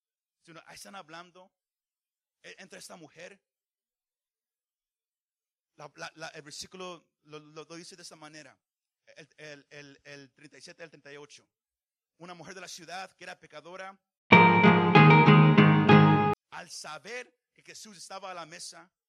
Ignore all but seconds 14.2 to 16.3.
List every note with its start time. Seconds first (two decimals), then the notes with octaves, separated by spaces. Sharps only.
14.32 G#2 F3 G#3 A#4
14.63 G#2 F3 G#3
14.95 D#2 D#3 G#3 G#4
15.10 A#4
15.26 D#2 D#3 G#3
15.58 G#2 D#3 G#3
15.88 G#2 D#3 G#3 G#4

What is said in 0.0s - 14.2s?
Sino ahí están hablando eh, entre esta mujer. El versículo lo, lo- lo dice de esta manera. El, el, el, el 37 al 38. Una mujer de la ciudad que era pecadora,